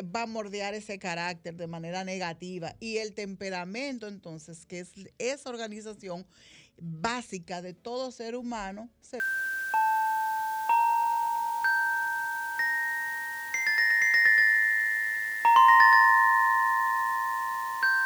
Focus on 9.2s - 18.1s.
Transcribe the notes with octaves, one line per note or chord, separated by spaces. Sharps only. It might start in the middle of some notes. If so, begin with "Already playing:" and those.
Already playing: G6
A5
A#5
G6
A#6
C7
A6
A#6
A#6
C7
A#6
A6
A6
A#5
C6
A#6
A6
A6
G6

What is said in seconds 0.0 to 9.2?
va a mordear ese carácter de manera negativa y el temperamento entonces, que es esa organización básica de todo ser humano, se